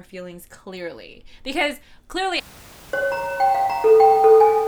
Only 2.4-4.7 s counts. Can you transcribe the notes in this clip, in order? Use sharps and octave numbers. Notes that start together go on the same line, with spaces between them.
C#5
A#5
G5
F5
A#5
A4
G5
A4
G#5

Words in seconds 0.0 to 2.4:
feelings clearly because clearly